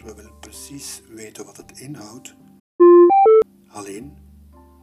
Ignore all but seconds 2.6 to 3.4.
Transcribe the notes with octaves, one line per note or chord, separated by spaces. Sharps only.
F4
G5
A4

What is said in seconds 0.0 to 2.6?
we wel precies weten wat het inhoudt.